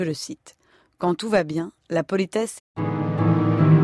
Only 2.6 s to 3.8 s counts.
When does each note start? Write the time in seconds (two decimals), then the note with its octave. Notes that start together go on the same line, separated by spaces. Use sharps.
2.76 A2 D3 E3 G#3 B3 D#4
3.18 A2 D#3 E3 G#3 B3 D#4
3.58 D#3 G3 C4 E4